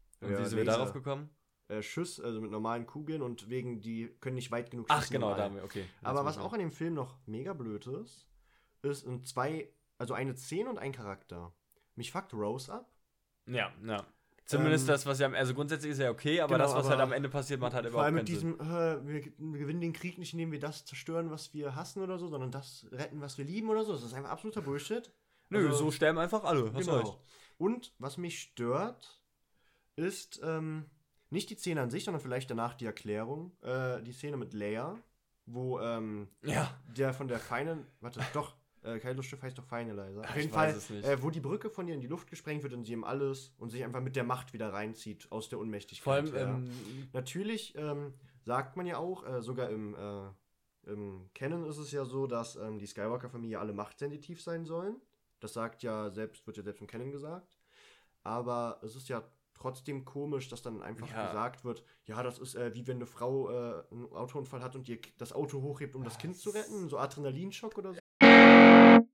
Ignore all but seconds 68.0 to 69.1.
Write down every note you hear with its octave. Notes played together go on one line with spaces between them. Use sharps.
A#3 C#4